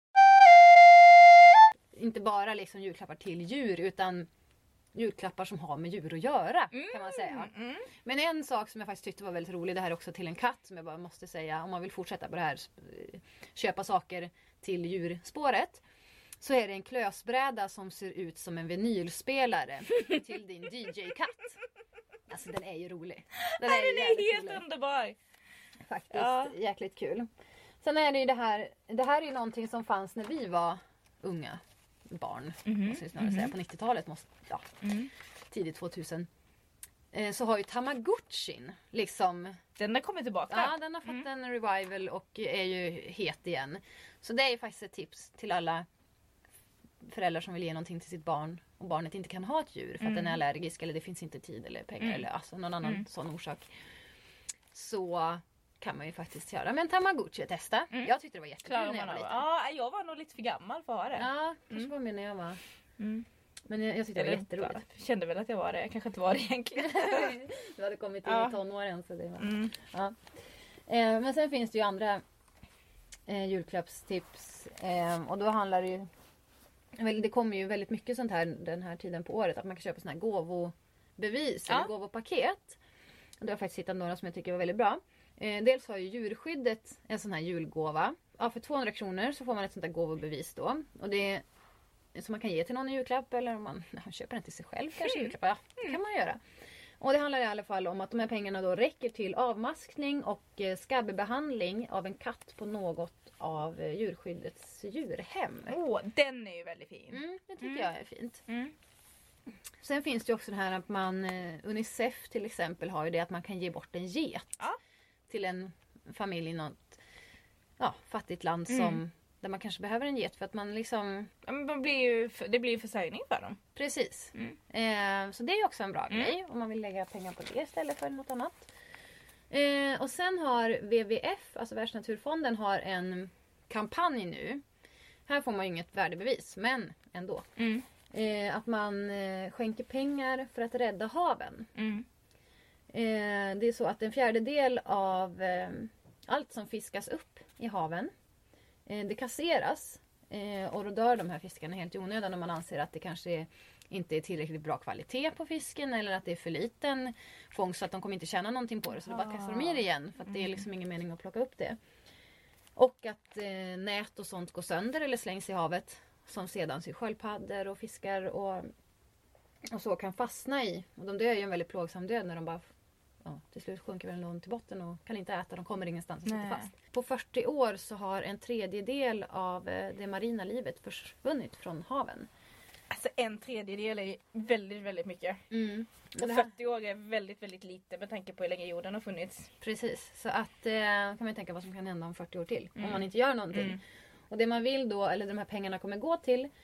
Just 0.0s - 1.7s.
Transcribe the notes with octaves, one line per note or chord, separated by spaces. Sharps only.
G5
G5
F5
F5
A5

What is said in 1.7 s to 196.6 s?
inte bara liksom julklappar till djur utan julklappar som har med djur att göra kan man säga. Mm. Men en sak som jag faktiskt tyckte var väldigt rolig, det här är också till en katt som jag bara måste säga om man vill fortsätta på det här eh, köpa saker till djurspåret. Så är det en klösbräda som ser ut som en vinylspelare till din DJ-katt. Alltså den är ju rolig. Den Nej, den är helt rolig. underbar! Faktiskt Ja. jäkligt kul. Sen är det ju det här. Det här är ju någonting som fanns när vi var unga barn. Måste jag snarare säga. På 90-talet. Måste, ja, Tidigt 2000. Eh, så har ju Tamagotchin liksom. Den har kommit tillbaka. Ja den har fått en revival och är ju het igen. Så det är ju faktiskt ett tips till alla föräldrar som vill ge någonting till sitt barn och barnet inte kan ha ett djur för att den är allergisk eller det finns inte tid eller pengar eller alltså någon annan sån orsak. Så kan man ju faktiskt göra. Men Tamagotchi testa. Jag tyckte det var jättekul när jag var liten. Ja, jag var nog lite för gammal för att ha det. Ja, kanske var med när jag var. Mm. Men jag, jag tyckte det var jätteroligt. Jag kände väl att jag var det. Jag kanske inte var det egentligen. du hade kommit in Ja. i tonåren. Så det var... Mm. ja. eh, men sen finns det ju andra eh, julklappstips. Eh, och då handlar det ju... Det kommer ju väldigt mycket sånt här den här tiden på året. Att man kan köpa såna här gåvobevis Ja. eller gåvopaket. Och då har jag faktiskt hittat några som jag tycker var väldigt bra. Eh, dels har ju djurskyddet en sån här julgåva. Ja, för 200 kronor så får man ett sånt här gåvobevis då. Och det som man kan ge till någon i julklapp eller om man ja, köper den till sig själv kanske i julklapp. Ja, det kan man göra. Och det handlar i alla fall om att de här pengarna då räcker till avmaskning och eh, skabbbehandling av en katt på något av eh, djurskyddets djurhem. Åh, den är ju väldigt fin. Mm, det tycker jag är fint. Mm. Sen finns det ju också det här att man, eh, Unicef till exempel har ju det att man kan ge bort en get. Ja. Till en familj i något ja, fattigt land Mm. som där man kanske behöver en get för att man liksom Ja, men man blir ju, det blir ju försörjning för dem. Precis. Mm. Eh, så det är ju också en bra grej om man vill lägga pengar på det istället för något annat. Eh, och sen har WWF, alltså Världsnaturfonden, har en kampanj nu. Här får man ju inget värdebevis, men ändå. Mm. Eh, att man eh, skänker pengar för att rädda haven. Mm. Eh, det är så att en fjärdedel av eh, allt som fiskas upp i haven eh, det kasseras. Och då dör de här fiskarna helt i onödan om man anser att det kanske inte är tillräckligt bra kvalitet på fisken eller att det är för liten fångst så att de kommer inte tjäna någonting på det. Så då bara kastar de i det igen för att det är liksom ingen mening att plocka upp det. Och att nät och sånt går sönder eller slängs i havet. Som sedan sköldpaddor och fiskar och, och så kan fastna i. Och de dör ju en väldigt plågsam död när de bara ja, till slut sjunker väl någon till botten och kan inte äta. De kommer ingenstans och sitter fast. På 40 år så har en tredjedel av eh, det marina livet försvunnit från haven. Alltså en tredjedel är väldigt, väldigt mycket. Men Och det här- 40 år är väldigt, väldigt lite med tanke på hur länge jorden har funnits. Precis, så att eh, kan man ju tänka vad som kan hända om 40 år till. Mm. Om man inte gör någonting. Och det man vill då, eller de här pengarna kommer gå till,